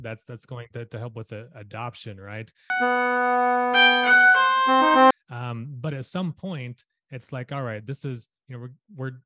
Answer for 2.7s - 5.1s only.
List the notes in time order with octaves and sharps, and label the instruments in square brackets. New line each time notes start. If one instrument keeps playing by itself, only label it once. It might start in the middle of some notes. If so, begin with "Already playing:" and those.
Already playing: [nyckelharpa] F#5
[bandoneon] B3
[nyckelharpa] G5
F#5
C5
[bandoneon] C4
D#4
C4